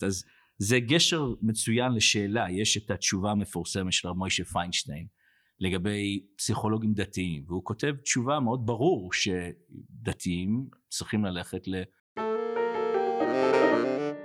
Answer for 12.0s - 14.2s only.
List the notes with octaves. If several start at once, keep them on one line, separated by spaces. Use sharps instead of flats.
A3 A4
A#3
A#4
A4
G4
G4
A#2 D#4
C3
A4
C3 A#4
D#4
A#2 D4
C3
D3